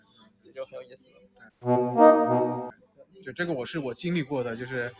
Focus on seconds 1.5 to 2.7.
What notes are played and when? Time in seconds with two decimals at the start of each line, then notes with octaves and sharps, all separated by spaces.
1.64 B2
1.96 A#3 D#4
2.27 B2